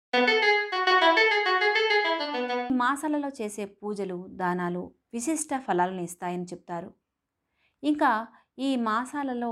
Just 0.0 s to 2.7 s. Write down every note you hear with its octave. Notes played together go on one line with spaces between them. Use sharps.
B3
A4
G#4
F#4
F#4
E4
A4
G#4
F#4
G#4
A4
G#4
E4
D4
B3
B3